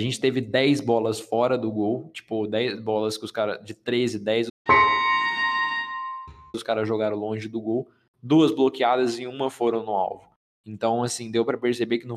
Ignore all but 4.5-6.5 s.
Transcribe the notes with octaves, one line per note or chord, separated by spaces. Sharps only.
A#5 C6 B6 C#7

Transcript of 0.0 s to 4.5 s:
gente teve 10 bolas fora do gol, tipo, 10 bolas que os caras, de 13, 10